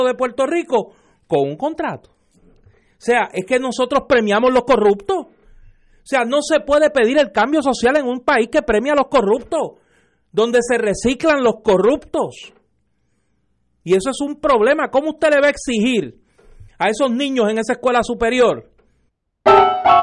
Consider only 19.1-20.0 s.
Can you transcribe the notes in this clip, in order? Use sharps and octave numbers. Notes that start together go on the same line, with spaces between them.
G4 G#4 D#5 G5 A5 E6
F#5
F5 F#5 G#5 C#6 E6